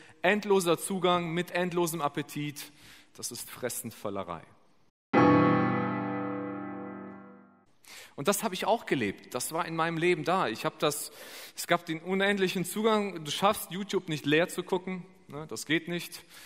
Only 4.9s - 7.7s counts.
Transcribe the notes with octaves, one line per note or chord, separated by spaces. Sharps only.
G2 B2 E3 F3 G#5 C#6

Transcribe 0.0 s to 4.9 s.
Endloser Zugang mit endlosem Appetit, das ist Fressenvöllerei.